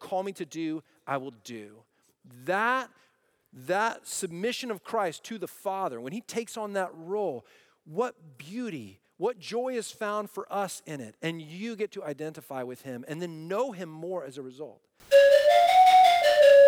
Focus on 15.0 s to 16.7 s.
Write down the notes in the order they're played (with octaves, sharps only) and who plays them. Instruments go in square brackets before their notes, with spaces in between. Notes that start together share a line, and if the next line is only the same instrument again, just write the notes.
[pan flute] C#5
D5
F5
F#5
F#5
F5
D5
C#5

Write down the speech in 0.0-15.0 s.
call me to do, I will do. That, that submission of Christ to the Father, when he takes on that role, what beauty what joy is found for us in it? And you get to identify with him and then know him more as a result.